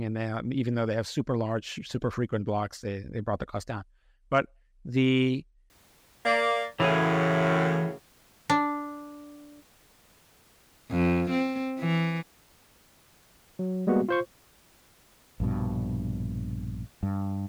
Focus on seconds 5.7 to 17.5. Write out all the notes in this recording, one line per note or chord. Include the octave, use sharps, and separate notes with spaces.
A#3 D5
F#2 A2 C#3 E3 G#4
D4
F2
C4
E3
F#3
G3 G#3 A#3 B3 F#4
F4 C5 C#6
A#1 G2 B2
G2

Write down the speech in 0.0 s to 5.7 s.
and they, even though they have super large, super frequent blocks, they they brought the cost down. But the